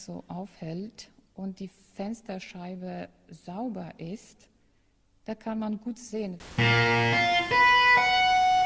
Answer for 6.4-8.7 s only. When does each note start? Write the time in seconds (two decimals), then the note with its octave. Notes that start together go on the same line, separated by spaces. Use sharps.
6.59 A#2
7.13 F4
7.51 B4
7.97 F#5